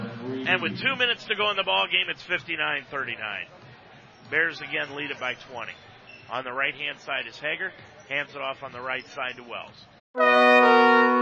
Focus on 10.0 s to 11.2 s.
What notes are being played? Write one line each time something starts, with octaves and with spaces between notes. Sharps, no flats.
B3 F#4 B4 D#5
A#4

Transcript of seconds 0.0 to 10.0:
And with two minutes to go in the ball game, it's 59-39. Bears again lead it by 20. On the right hand side is Hager. Hands it off on the right side to Wells.